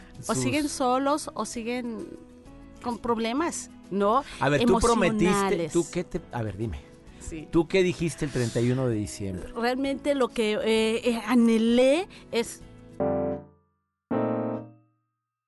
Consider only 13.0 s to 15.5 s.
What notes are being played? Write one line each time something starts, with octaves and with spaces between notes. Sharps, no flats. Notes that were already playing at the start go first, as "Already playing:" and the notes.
Already playing: F2 D3 G3 D4 F4
A#2 A3 C4 D#4